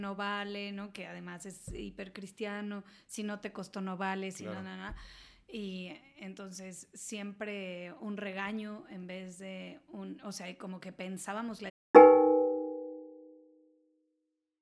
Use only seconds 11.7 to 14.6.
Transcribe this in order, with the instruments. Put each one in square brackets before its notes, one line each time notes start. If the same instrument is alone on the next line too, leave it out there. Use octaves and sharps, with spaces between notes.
[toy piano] D#4 G4 A#4 B4 G5 G#5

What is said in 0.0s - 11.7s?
no vale, ¿no? Que además es hipercristiano, si no te costó no vale, si no. Y entonces siempre un regaño en vez de un, o sea, como que pensábamos la